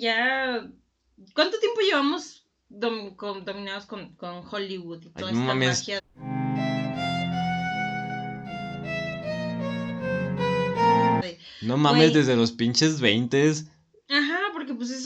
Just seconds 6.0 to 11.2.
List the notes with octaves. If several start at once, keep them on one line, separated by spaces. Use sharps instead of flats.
C3 D#3 G#3 C4
E5
F2 C3 F3 F5
F#5
C3 E3 G#3
E2 C#3 E3 G3 F5
E5
A#2 F3 A#3 D#5
C#5
F2 C#3 F#3 C5
B4
A#2 F3 A3 C4 A#4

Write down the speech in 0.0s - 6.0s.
ya, ¿cuánto tiempo llevamos dom- con- dominados con, con Hollywood y toda no esta magia